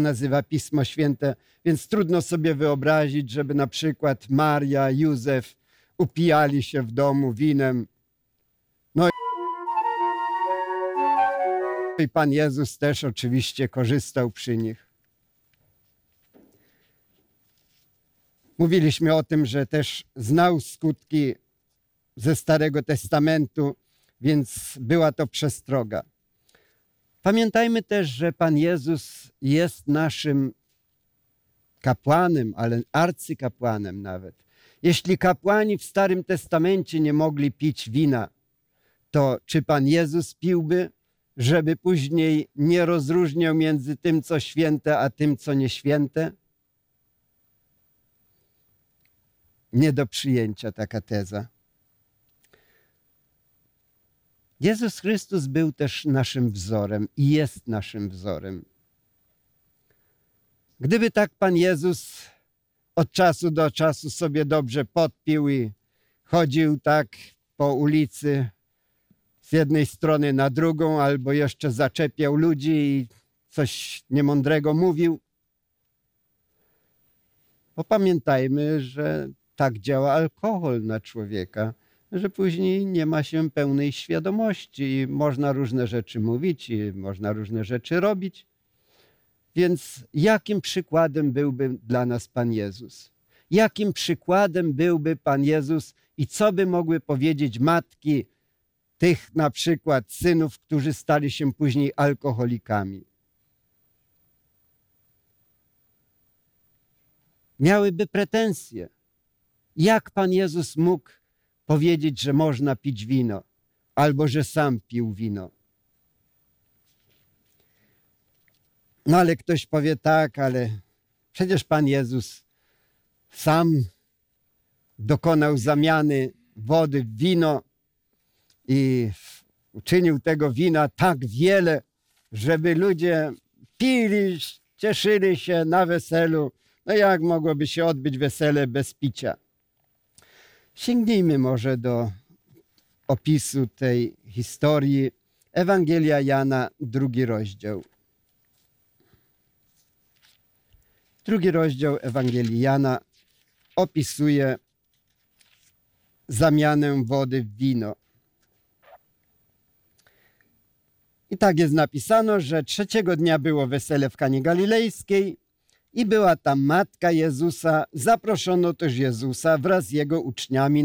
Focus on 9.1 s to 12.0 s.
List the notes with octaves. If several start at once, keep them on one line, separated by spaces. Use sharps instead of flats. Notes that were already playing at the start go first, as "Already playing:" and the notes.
Already playing: B5
A#4
F4
F4
F4 A#5
A5
A#4 A#5
F4
F4
F#4
C#5
F#4
C#5
C#4 A5
C#5
G5
C#5
F#5
F#4
B4 D#5
F#4